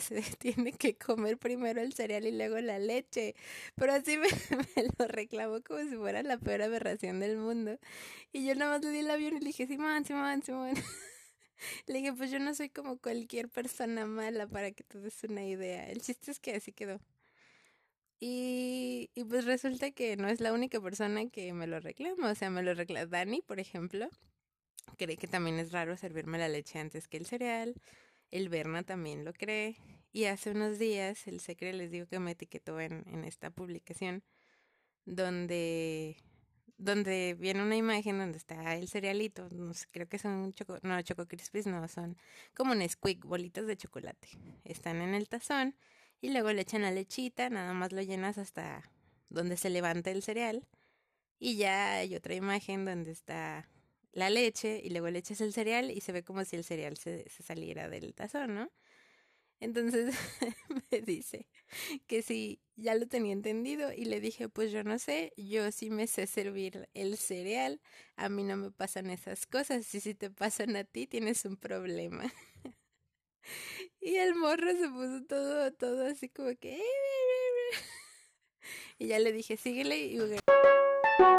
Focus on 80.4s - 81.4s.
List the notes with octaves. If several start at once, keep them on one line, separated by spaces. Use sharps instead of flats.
C#5
C#5
A5
F#4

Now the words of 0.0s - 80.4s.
se tiene que comer primero el cereal y luego la leche. Pero así me, lo reclamó como si fuera la peor aberración del mundo. Y yo nada más le di el avión y le dije, Simón, Simón, Simón. Le dije, pues yo no soy como cualquier persona mala para que te des una idea. El chiste es que así quedó. Y, y pues resulta que no es la única persona que me lo reclama. O sea, me lo reclama Dani, por ejemplo. Cree que también es raro servirme la leche antes que el cereal. El Berna también lo cree. Y hace unos días el Secre les digo que me etiquetó en, en esta publicación donde donde viene una imagen donde está el cerealito, no sé, creo que son choco, no, choco crispies, no, son como Nesquik, bolitas de chocolate. Están en el tazón y luego le echan la lechita, nada más lo llenas hasta donde se levanta el cereal y ya hay otra imagen donde está la leche y luego le echas el cereal y se ve como si el cereal se, saliera del tazón, ¿no? Entonces me dice que si ya lo tenía entendido y le dije, pues yo no sé, yo sí me sé servir el cereal, a mí no me pasan esas cosas y si te pasan a ti tienes un problema. Y el morro se puso todo, todo así como que... Y ya le dije, síguele y,